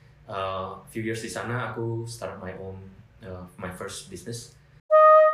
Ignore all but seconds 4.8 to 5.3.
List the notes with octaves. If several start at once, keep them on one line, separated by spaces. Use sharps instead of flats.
D#5